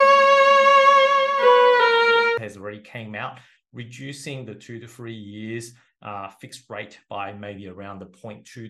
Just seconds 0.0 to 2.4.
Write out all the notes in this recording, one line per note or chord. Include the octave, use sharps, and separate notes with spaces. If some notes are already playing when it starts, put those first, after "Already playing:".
Already playing: C#5
B4
A#4